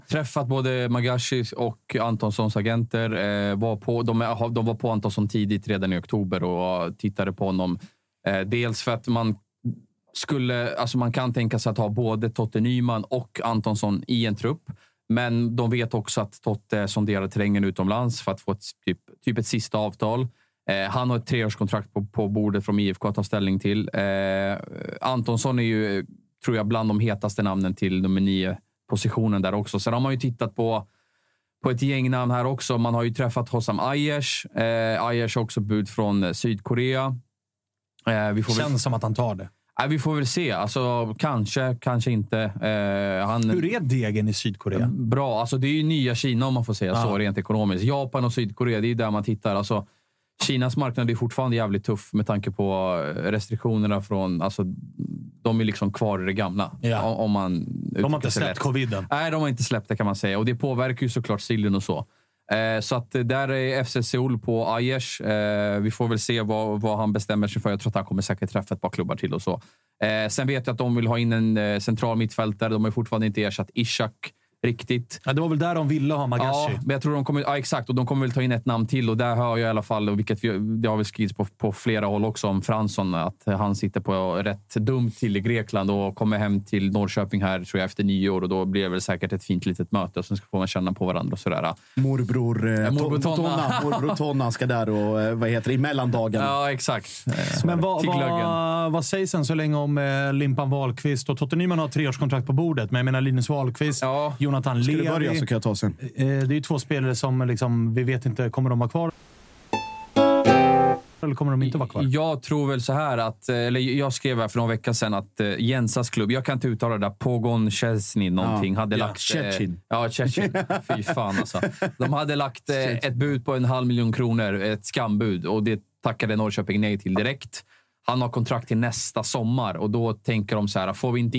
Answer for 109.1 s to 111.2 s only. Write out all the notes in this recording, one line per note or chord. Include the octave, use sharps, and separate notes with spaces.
A5
C#4 E4
E2 C3 E3 D#4 G4 C5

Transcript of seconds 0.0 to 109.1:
träffat både Magashis och Antonssons agenter. Eh, var på, de, de var på Antonsson tidigt, redan i oktober, och tittade på honom. Eh, dels för att man skulle, alltså man kan tänka sig att ha både Totte Nyman och Antonsson i en trupp. Men de vet också att Totte sonderar terrängen utomlands för att få ett, typ, typ ett sista avtal. Eh, han har ett treårskontrakt på, på bordet från IFK att ta ställning till. Eh, Antonsson är ju, tror jag, bland de hetaste namnen till nummer nio positionen där också. Sen har man ju tittat på, på ett gäng namn här också. Man har ju träffat Hossam Aiesh. Eh, Aiesh har också bud från Sydkorea. Eh, vi, får väl, Känns som att han tar det. vi får väl se. Alltså, kanske, kanske inte. Eh, han, Hur är degen i Sydkorea? Bra. Alltså, det är ju nya Kina om man får säga så, rent ekonomiskt. Japan och Sydkorea, det är där man tittar. Alltså, Kinas marknad är fortfarande jävligt tuff med tanke på restriktionerna från... Alltså, de är liksom kvar i det gamla. Ja. Om, om man De har inte släppt lätt. coviden. Nej, de har inte släppt det kan man säga. Och det påverkar ju såklart sillen och så. Eh, så att eh, där är FC Seoul på Aiesh. Eh, vi får väl se vad, vad han bestämmer sig för. Jag tror att han kommer säkert träffa ett par klubbar till och så. Eh, sen vet jag att de vill ha in en eh, central mittfältare. De har fortfarande inte ersatt Ishak riktigt. Ja, det var väl där de ville ha Ja, Magashi. men jag tror de kommer, ja, exakt. Och de kommer väl ta in ett namn till och där hör jag i alla fall, och vilket vi, det har väl skrivits på, på flera håll också om Fransson, att han sitter på rätt dumt till i Grekland och kommer hem till Norrköping här tror jag efter nyår och då blir det väl säkert ett fint litet möte och sen ska få man känna på varandra och sådär. Morbror, eh, morbror Ton- Tonna. Morbror Tonna ska där och, eh, vad heter det, i mellandagen. Ja, exakt. Men vad, vad, vad sägs än så länge om eh, Limpan Wahlqvist? Och Totte Nyman har treårskontrakt på bordet, men jag menar Linus Wahlqvist, Ja. Jonathan Ska du Levi. börja så kan jag ta sen. Eh, det är ju två spelare som liksom, vi vet inte, kommer de vara kvar